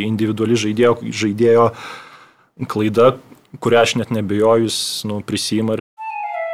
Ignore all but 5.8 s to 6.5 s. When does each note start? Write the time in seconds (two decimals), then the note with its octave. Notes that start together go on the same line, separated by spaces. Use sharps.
5.98 A5
6.10 G#5
6.23 F5
6.34 E5